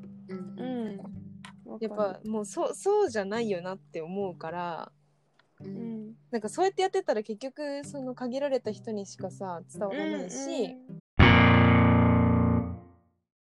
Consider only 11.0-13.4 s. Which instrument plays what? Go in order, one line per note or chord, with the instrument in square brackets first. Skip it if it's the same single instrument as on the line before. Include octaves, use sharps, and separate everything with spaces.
[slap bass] F2 A#2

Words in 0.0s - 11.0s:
うん。うんやっぱもうそうそうじゃないよなって思うからううん。んなんかそうやってやってたら結局その限られた人にしかさ伝わらないし、